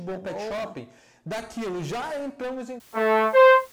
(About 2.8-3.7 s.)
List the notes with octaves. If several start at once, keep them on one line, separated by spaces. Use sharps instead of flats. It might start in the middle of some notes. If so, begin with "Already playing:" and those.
A3
C5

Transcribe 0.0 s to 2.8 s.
bom pet Boa. shopping? Daquilo, já entramos em